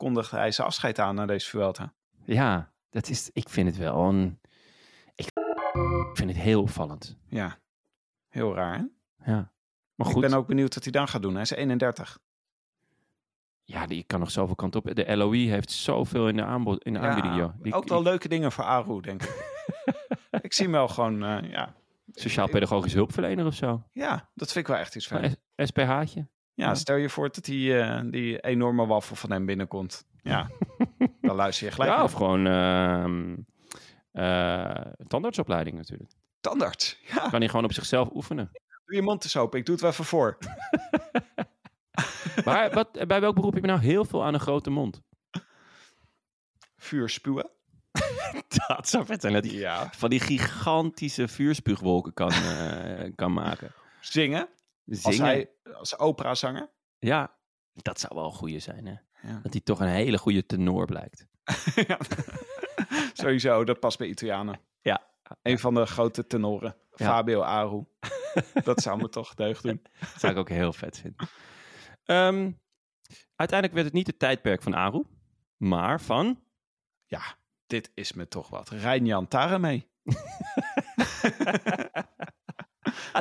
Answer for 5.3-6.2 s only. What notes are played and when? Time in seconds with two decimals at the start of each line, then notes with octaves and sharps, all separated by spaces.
5.37 E4 G#4 A4 E5 F5
5.58 C#5 D5 F#5 G#5 C6
5.75 E2 C3 F4 C5 C6 D6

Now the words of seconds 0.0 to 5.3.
kondigde hij zijn afscheid aan naar deze Vuelta. Ja, dat is, ik vind het wel een... Ik